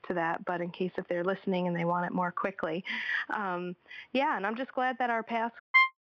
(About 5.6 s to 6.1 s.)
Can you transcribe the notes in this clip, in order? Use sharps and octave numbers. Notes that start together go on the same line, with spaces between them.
C6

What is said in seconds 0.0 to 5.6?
to that. But in case if they're listening and they want it more quickly, um, yeah. And I'm just glad that our paths